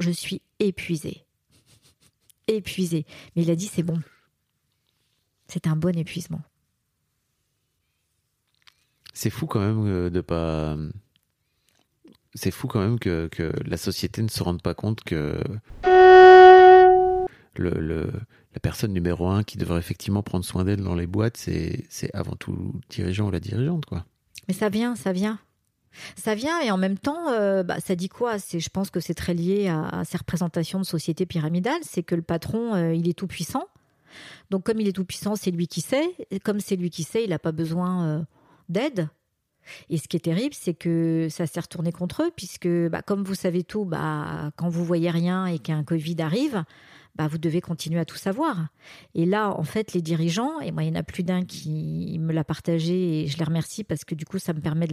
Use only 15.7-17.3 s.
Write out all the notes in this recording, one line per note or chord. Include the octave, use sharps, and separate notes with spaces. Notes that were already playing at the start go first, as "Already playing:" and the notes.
F#4